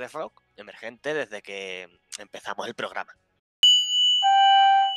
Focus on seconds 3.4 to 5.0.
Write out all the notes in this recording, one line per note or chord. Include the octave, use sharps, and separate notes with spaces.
F#7
G5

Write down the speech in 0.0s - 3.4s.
de rock emergente desde que empezamos el programa.